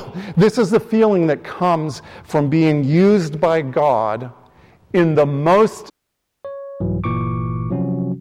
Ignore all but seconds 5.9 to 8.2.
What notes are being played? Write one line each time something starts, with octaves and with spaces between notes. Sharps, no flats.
C#5
C2 G#2 E3 F#3
G1 A#2 E3 C#6 D6
C3 F3 F#3 C#4 F#4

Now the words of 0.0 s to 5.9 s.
This is the feeling that comes from being used by God in the most